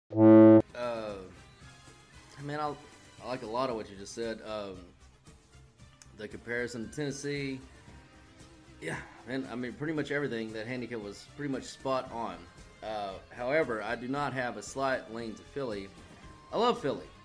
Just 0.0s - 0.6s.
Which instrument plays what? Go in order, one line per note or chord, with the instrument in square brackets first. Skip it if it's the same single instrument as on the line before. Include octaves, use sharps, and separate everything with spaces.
[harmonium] A2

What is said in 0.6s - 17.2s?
Uh, I mean, I, I like a lot of what you just said. Um, the comparison to Tennessee. Yeah, and I mean, pretty much everything that handicap was pretty much spot on. Uh, however, I do not have a slight lean to Philly. I love Philly.